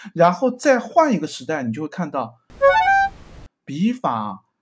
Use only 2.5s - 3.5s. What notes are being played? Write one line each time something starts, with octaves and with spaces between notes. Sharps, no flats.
C#5
F#5
A5
F#5
G5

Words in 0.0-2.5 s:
然后再换一个时代，你就会看到